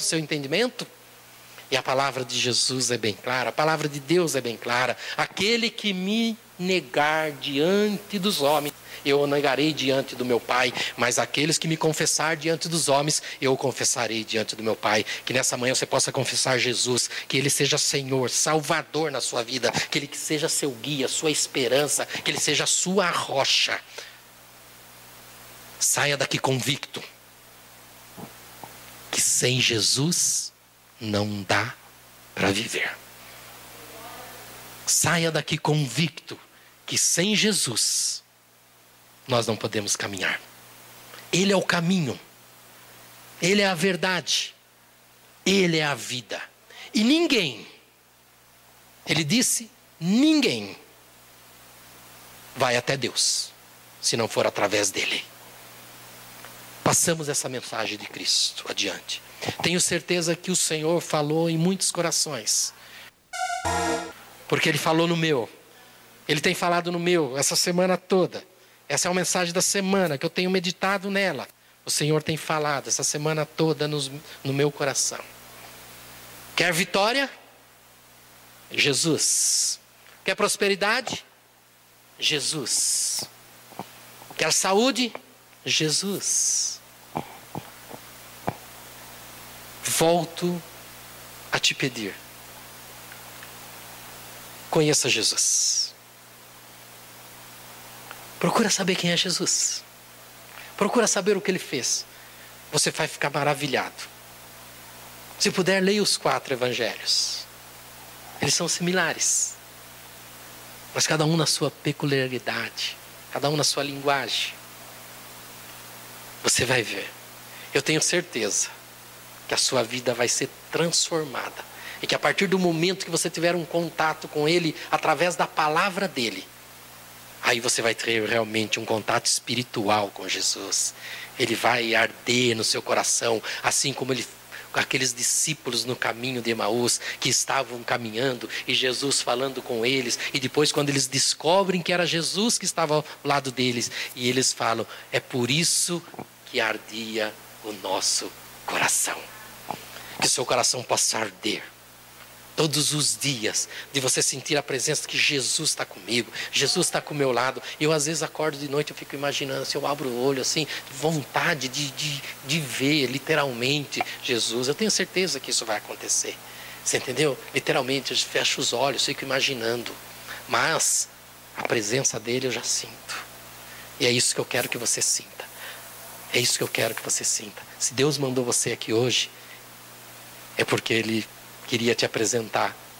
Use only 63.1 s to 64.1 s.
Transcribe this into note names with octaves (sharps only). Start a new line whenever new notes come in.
F5 F#5
F2 E4 A#4 F5 G#5 A#6